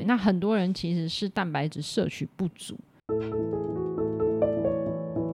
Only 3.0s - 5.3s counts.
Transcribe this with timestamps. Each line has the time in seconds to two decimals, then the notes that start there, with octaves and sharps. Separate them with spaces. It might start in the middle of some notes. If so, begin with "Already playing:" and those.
3.09 A2 A4
3.32 A4
3.39 E3
3.53 G#4
3.68 E3
3.76 F#4
3.97 A2 A4
4.20 A4
4.27 A2
4.42 D5
4.57 E3
4.64 C#5
4.86 E3
5.16 E3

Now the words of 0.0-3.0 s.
对，那很多人其实是蛋白质摄取不足。